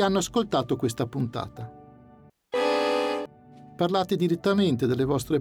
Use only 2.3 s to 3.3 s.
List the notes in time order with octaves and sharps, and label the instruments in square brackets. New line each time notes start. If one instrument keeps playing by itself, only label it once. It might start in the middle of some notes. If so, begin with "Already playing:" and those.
[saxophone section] G#2 B3 C4 [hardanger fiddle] D4 G#4 [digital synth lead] B4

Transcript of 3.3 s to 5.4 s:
parlate direttamente delle vostre